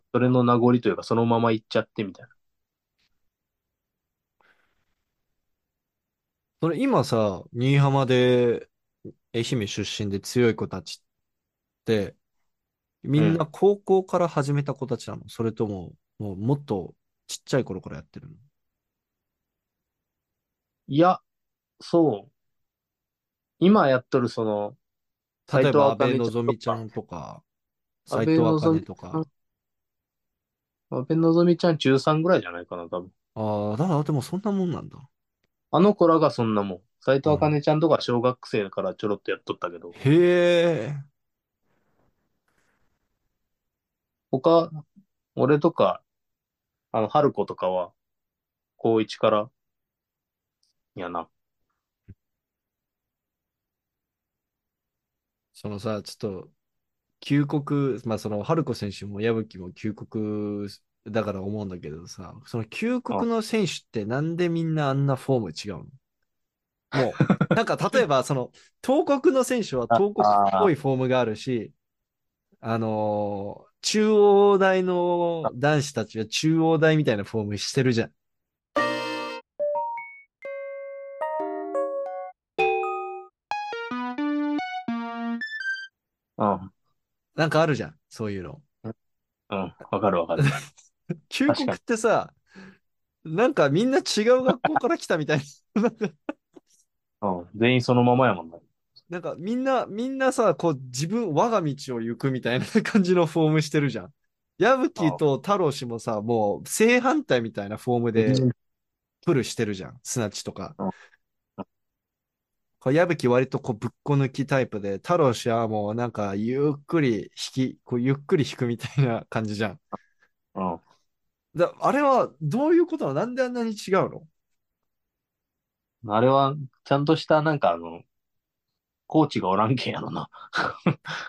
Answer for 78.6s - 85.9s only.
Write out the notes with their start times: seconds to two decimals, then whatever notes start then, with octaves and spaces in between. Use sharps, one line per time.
78.76 B2 D#4 A#4 C5 D5 D6 A#6
79.60 D5
79.75 A#5
79.97 C#7
80.42 C#5 C7
81.21 D#5 A#5
81.40 D#4 G4 F5
81.75 C#5
82.06 F#5
82.59 F#4 A4 G5 D#7
82.83 D#6
83.51 G#5
83.73 A#4
83.91 B3
84.18 D4
84.58 F#5
84.88 A#3
85.41 A6
85.60 G6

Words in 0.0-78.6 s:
それの名残というか、そのまま行っちゃってみたいな。それ今さ、新居浜で、愛媛出身で強い子たちって、みんな高校から始めた子たちなの、それとも、もうもっとちっちゃい頃からやってるの？いや、そう。今やっとるその、例えば、安倍のぞみちゃんんとか、安斎藤倍のぞみ茜とか。安倍のぞみちゃん中3ぐらいじゃないかな、多分。ああ、だからでもそんなもんなんだ。あの子らがそんなもん。斉藤茜ちゃんとか小学生からちょろっとやっとったけど、へえ。他、俺とか、あの、春子とかは、高1から、やな。そのさ、ちょっと、休国、まあその、春子選手も矢吹も休国だから思うんだけどさ、その休国の選手ってなんでみんなあんなフォーム違うの？もう、 なんか例えばその、東国の選手は東国っぽいフォームがあるし、あのー中央大の男子たちは中央大みたいなフォームしてるじゃん。